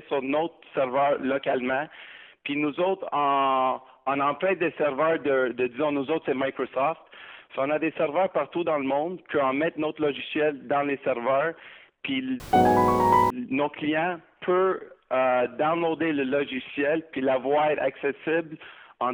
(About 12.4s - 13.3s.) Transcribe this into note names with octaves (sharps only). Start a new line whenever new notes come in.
G#2 F#3 B3 D#4 F#5
G#5
B5
C#6
A#5
B5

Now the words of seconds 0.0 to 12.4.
sur notre serveur localement. Puis nous autres, en empreinte des serveurs de, disons, nous autres, c'est Microsoft. on a des serveurs partout dans le monde, qu'on met notre logiciel dans les serveurs, puis